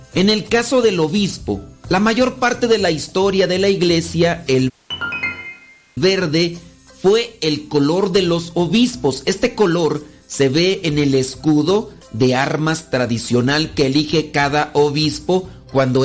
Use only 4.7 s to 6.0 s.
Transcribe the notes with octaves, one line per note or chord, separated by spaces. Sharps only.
F#7
F6
D#7
C7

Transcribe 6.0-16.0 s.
verde, fue el color de los obispos. Este color se ve en el escudo de armas tradicional que elige cada obispo cuando